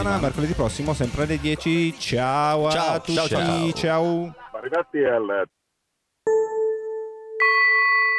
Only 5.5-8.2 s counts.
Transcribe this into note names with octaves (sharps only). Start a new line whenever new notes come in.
A4
C#6 B6